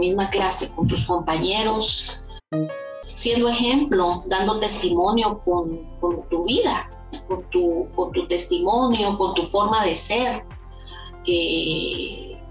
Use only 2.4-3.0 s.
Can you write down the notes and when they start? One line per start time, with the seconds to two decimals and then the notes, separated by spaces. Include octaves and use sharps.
2.52 D#3 D#5
2.69 C#5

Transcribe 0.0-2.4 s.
misma clase, con tus compañeros,